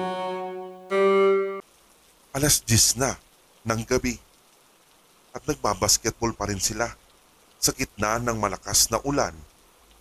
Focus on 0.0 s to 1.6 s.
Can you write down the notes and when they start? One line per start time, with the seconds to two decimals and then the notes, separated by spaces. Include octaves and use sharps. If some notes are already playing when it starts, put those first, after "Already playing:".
Already playing: F#3
0.91 G3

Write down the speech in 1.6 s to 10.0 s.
alas 10 na ng gabi at nagbabasketball pa rin sila sa gitna ng malakas na ulan